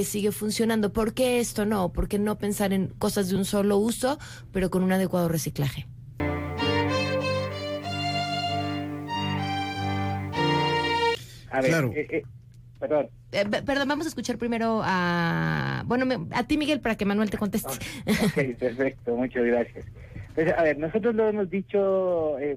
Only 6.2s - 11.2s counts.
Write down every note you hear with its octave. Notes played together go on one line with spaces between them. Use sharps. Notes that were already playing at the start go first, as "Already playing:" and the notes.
Already playing: F2 D3
G2 D3 A#4
C5
G2 D3 C5
D5
G2 D3 F5
G2 D3
G2 D3 A#5
G5
G2 D3
F2 D3 A#4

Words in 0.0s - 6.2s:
sigue funcionando. ¿Por qué esto no? ¿Por qué no pensar en cosas de un solo uso, pero con un adecuado reciclaje?